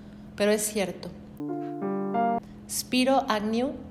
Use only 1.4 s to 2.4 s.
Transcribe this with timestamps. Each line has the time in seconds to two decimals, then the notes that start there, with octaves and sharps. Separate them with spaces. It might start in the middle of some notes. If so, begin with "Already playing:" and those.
Already playing: D3
1.48 F4
1.82 G3
2.14 A#3 F5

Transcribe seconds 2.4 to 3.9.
Spiro Agnew